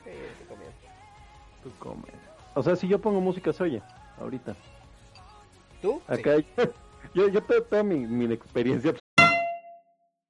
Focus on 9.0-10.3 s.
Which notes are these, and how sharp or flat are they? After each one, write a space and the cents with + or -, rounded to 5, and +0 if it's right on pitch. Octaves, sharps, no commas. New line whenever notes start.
F5 -35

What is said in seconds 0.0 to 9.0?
estoy comiendo. tú come. O sea, si yo pongo música se oye, ahorita. ¿Tú? Sí. Acá yo, yo tengo toda mi, mi experiencia